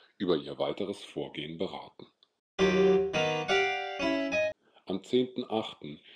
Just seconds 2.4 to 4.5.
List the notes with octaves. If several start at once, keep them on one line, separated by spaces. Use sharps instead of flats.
D#2 F#3 F4 G4
D#3 A#3 B3
G4 D5 F5 F#5
C#4 E4
D#5 G#5